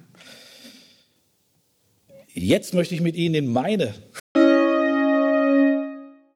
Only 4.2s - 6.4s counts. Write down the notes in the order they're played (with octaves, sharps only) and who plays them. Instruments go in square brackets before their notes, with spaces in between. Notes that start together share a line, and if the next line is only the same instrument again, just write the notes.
[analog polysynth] C#4 D#5 [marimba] E4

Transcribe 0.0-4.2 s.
Jetzt möchte ich mit Ihnen in meine,